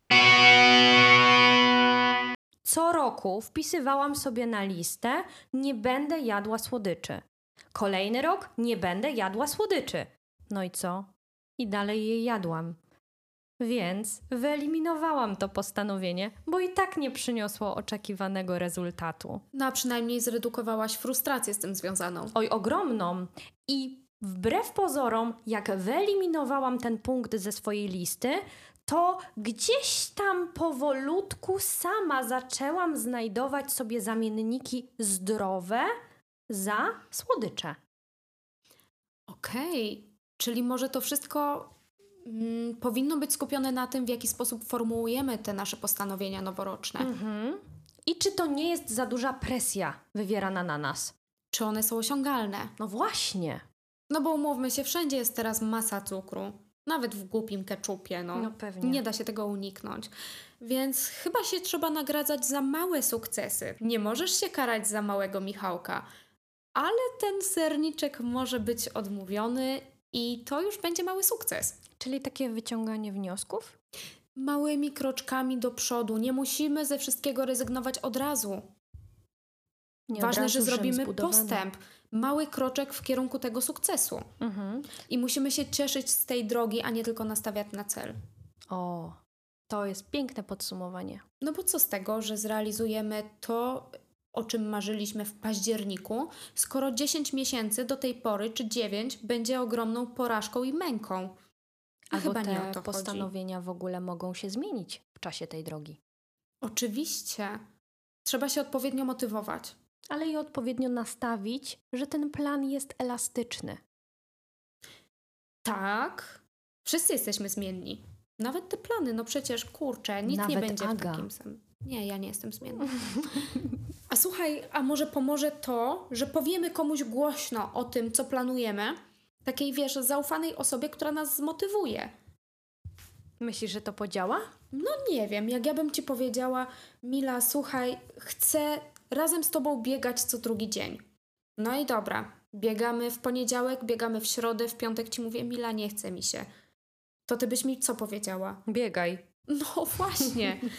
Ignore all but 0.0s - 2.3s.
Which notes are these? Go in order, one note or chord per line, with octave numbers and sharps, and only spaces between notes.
B3 F#4